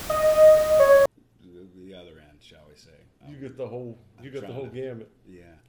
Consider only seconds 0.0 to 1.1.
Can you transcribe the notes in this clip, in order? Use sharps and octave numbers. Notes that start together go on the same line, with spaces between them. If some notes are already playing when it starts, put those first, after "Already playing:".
D#5
C#5